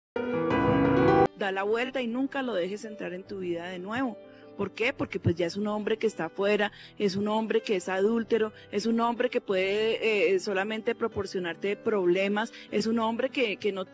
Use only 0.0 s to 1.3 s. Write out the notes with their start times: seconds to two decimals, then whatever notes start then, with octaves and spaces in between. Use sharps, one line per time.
0.16 B3 A#4
0.33 E3
0.50 C#2 B4
0.68 C#3
0.84 B3 A#4
0.97 F#4
1.02 E3
1.08 G4